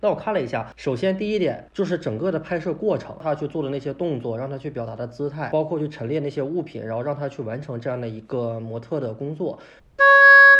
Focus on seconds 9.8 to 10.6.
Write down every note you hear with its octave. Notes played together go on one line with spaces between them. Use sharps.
C#5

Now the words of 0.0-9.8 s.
那我看了一下，首先第一点就是整个的拍摄过程，他去做的那些动作，让他去表达的姿态，包括去陈列那些物品，然后让他去完成这样的一个模特的工作。